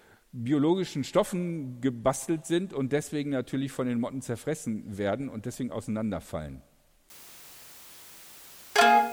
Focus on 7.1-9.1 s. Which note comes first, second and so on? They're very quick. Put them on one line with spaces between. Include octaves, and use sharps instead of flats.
G#4 F4 A#3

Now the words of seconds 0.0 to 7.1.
biologischen Stoffen gebastelt sind und deswegen natürlich von den Motten zerfressen werden und deswegen auseinanderfallen.